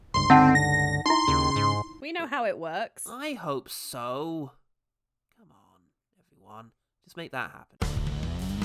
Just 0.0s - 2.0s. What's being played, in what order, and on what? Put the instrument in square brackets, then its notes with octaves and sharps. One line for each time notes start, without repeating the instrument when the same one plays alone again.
[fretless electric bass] G1 C#2 G2 [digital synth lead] C6
[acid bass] D3 [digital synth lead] C4 [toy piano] D#4 F#5 A5
[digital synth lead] A#6
[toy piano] D#4 E4 [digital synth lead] C6
[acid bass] D#2 [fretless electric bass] C#3
[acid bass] G#2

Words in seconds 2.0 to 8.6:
We know how it works. I hope so. Come on, everyone, just make that happen.